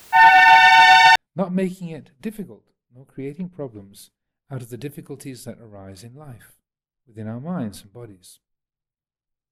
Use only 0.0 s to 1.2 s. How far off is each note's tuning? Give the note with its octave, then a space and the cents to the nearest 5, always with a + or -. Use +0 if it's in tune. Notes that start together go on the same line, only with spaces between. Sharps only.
F#5 +20 A5 +40